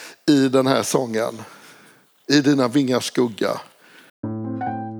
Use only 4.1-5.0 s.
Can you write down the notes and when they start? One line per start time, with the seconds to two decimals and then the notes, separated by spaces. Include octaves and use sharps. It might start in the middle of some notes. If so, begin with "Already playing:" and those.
4.23 A2
4.44 C4
4.61 F#5
4.66 A2 G5